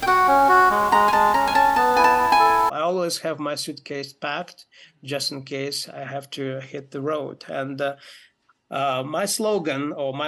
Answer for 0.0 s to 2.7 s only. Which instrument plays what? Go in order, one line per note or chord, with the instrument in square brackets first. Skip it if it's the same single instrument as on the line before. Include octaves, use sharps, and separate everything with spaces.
[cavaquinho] G5
[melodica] F#4 [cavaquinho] F#5
[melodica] C#4
F#4
G#3
[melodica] G#3 [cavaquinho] A#5
[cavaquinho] G#5
[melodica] G#3 [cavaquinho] A5
[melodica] C#4 [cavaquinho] A#5
[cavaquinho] G#5
[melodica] C#4 [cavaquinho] A5
[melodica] B3 [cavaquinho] A5
[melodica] E4 [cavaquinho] G#5
[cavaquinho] A5
[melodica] E4
[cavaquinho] G#5
[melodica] A4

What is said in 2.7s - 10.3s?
I always have my suitcase packed just in case I have to hit the road. And uh, uh, my slogan or my